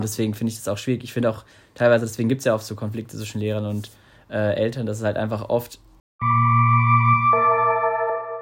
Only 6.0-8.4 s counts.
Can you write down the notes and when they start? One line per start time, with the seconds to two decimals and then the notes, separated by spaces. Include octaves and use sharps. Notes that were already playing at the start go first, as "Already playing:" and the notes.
6.22 A#2 B5 C#6 D6
7.33 A#4 E5 A5